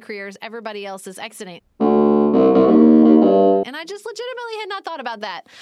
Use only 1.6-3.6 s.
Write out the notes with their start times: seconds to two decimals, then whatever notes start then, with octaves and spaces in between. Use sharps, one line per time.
1.80 D2
2.33 C2
2.54 C2
2.67 D#2
3.04 D#2
3.22 G2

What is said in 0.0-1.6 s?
careers everybody else is exiting.